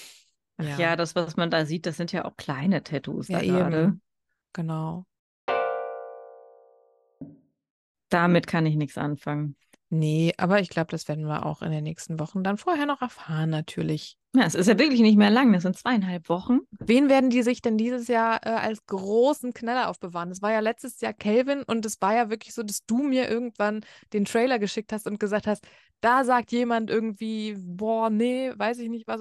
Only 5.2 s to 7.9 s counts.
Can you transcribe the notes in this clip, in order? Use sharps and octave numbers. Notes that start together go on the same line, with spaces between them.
G4 A#4 C5 D5 F5 F#5